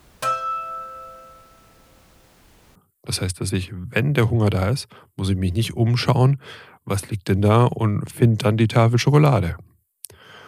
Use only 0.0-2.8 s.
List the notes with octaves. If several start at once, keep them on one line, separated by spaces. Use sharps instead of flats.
C5 E5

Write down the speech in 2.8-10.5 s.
Das heißt, dass ich, wenn der Hunger da ist, muss ich mich nicht umschauen, was liegt denn da und finde dann die Tafel Schokolade.